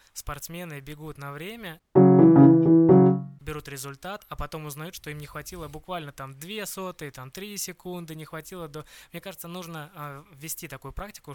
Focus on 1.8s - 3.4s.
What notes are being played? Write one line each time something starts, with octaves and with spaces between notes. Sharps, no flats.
C#3 F#3
E3
C#3
E3
E3
C#3 F#3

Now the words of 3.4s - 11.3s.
берут результат, а потом узнают, что им не хватило буквально там 2 сотые, там 3 секунды, не хватило до... Мне кажется, нужно э, ввести такую практику,